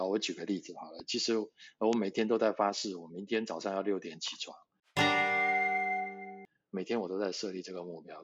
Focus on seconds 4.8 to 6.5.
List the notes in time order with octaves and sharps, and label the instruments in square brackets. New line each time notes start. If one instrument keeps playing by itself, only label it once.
[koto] G3 D4 A#4 [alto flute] F#5 [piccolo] C7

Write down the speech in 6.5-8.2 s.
每天我都在设立这个目标。